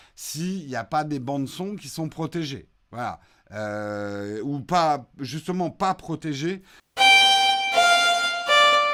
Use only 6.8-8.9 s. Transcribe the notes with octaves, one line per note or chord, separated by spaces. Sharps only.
G5
F5
D5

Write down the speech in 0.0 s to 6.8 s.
s'il n'y a pas des bandes son qui sont protégées. Voilà. Euh, ou pas, justement, pas protégées